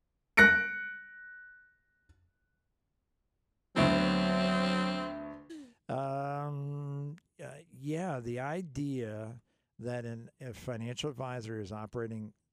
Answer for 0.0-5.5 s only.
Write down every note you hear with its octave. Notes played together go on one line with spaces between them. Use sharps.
F#6 A#6 C#7 D7
D2 B2 F#3 C4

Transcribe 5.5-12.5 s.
um, uh, yeah, the idea that an, a financial advisor is operating